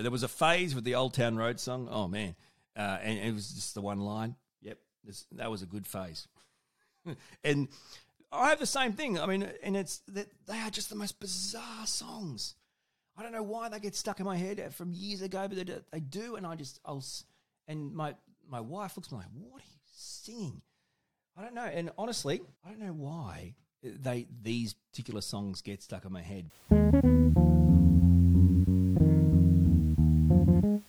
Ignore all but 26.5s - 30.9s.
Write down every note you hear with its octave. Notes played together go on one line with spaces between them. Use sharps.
D#2 G#3
C#4
D#2 B3
D#2 F3
F2
F2
F#2
F#2
F3
F2 D#3
F2
D#2
D#2
F#2 F3
F3
G#3